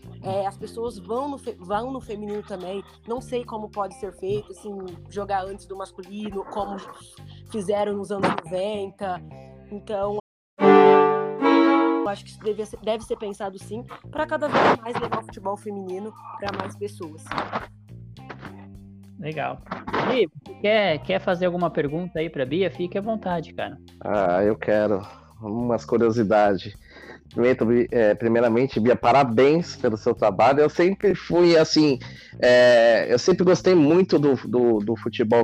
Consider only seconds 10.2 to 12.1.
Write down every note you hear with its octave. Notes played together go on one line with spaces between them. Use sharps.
D3 G3 D4 G4
C#4 E4 A#4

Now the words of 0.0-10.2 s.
é, as pessoas vão no, vão no feminino também. Não sei como pode ser feito, assim, jogar antes do masculino, como fizeram nos anos 90. Então,